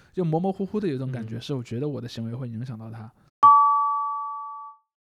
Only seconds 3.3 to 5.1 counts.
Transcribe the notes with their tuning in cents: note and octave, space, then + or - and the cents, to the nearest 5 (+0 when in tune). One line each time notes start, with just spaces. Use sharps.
A5 +0 D6 -40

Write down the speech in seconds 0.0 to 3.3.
就模模糊糊的有一种感觉，嗯是我觉得我的行为会影响到他。